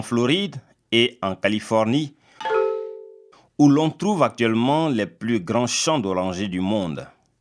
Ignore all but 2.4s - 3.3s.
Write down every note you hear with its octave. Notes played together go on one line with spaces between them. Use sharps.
G4 A4 C5 A5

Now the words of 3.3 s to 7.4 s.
où l'on trouve actuellement les plus grands champs d'oranger du monde.